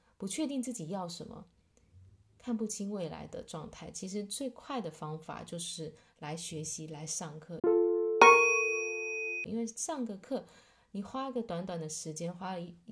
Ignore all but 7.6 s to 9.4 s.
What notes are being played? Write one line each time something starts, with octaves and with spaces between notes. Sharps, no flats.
F4 A4
A#4 C#6 D#7